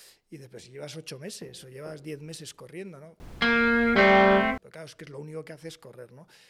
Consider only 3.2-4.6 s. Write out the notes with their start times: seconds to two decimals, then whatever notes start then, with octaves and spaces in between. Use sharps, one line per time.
3.42 A#3
3.96 G3 A3 C4